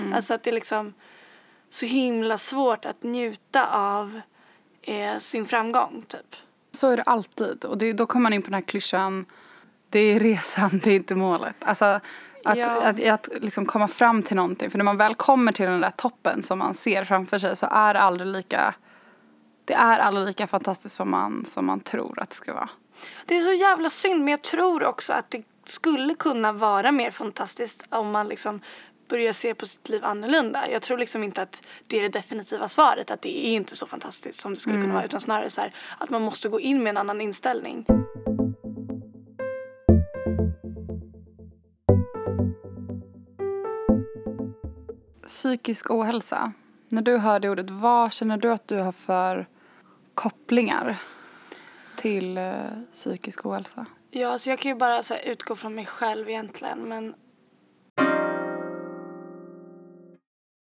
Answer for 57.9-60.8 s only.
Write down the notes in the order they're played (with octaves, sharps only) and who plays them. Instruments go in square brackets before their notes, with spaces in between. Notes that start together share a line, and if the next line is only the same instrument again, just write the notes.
[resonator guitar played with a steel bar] F3 G3 C4 C#4 D#4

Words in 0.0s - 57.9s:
Alltså att det är liksom så himla svårt att njuta av eh, sin framgång, typ. Så är det alltid. Och det, då kommer man in på den här klyschan. Det är resan, det är inte målet. Alltså att, Ja. att, att liksom komma fram till någonting. För när man väl kommer till den där toppen som man ser framför sig så är det aldrig lika det är aldrig lika fantastiskt som man, som man tror att det ska vara. Det är så jävla synd men jag tror också att det skulle kunna vara mer fantastiskt om man liksom börjar se på sitt liv annorlunda. Jag tror liksom inte att det är det definitiva svaret att det är inte så fantastiskt som det skulle kunna vara utan snarare så här att man måste gå in med en annan inställning. Psykisk ohälsa. När du hör det ordet, vad känner du att du har för kopplingar till eh, psykisk ohälsa? Ja, alltså jag kan ju bara så här, utgå från mig själv egentligen men